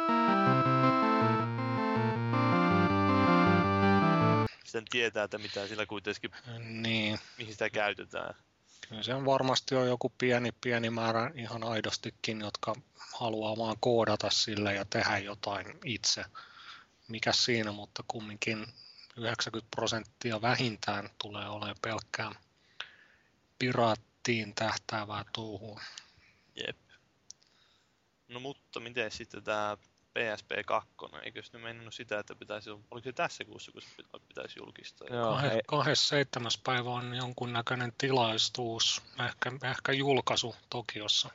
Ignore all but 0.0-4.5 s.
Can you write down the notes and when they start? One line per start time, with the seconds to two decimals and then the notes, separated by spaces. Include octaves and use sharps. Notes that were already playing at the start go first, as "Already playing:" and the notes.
Already playing: E4
0.09 A#3
0.28 G3
0.46 C3
0.65 C3
0.83 C4
1.02 A3
1.21 A#2
1.39 A#2
1.58 C4
1.77 A3
1.96 A#2
2.15 A#2
2.33 C4 D4
2.52 F3
2.71 G2
2.90 G2
3.09 C4
3.27 F3
3.46 G2
3.64 G2
3.82 G3
4.02 E3
4.21 A2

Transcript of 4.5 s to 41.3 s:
Sen tietää, että mitä sillä kuitenkin, niin. mihin sitä käytetään. Kyllä se on varmasti on joku pieni, pieni määrä ihan aidostikin, jotka haluaa vaan koodata sille ja tehdä jotain itse. Mikä siinä, mutta kumminkin 90 prosenttia vähintään tulee olemaan pelkkää piraattiin tähtäävää touhua. Jep. No mutta miten sitten tämä PSP 2, eikö se mennyt sitä, että pitäisi, oliko se tässä kuussa, kun se pitäisi julkistaa? Joo, Kahe, ei- 27. päivä on jonkunnäköinen tilaisuus, ehkä, ehkä julkaisu Tokiossa.